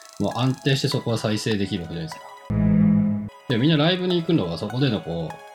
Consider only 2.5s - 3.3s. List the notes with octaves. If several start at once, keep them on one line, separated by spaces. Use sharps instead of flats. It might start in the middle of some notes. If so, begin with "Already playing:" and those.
Already playing: A1 G#2 E3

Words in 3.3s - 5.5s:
でみんなライブに行くのはそこでのこ